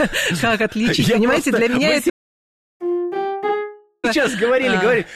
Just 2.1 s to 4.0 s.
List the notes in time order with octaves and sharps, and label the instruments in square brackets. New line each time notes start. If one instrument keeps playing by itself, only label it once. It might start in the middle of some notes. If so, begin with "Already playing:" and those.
[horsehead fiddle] F4
G4
G#4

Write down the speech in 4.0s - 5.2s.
Мы сейчас говорили, а, говорили.